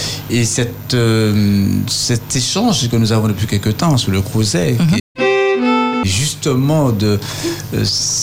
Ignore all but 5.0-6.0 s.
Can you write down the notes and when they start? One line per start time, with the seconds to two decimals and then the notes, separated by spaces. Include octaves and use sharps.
5.17 G4 C5
5.58 B3 A4